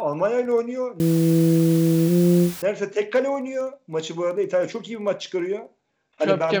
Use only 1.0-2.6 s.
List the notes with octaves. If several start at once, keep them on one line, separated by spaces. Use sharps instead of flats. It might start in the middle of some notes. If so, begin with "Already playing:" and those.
Already playing: E3
F3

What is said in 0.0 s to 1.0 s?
Almanya ile oynuyor.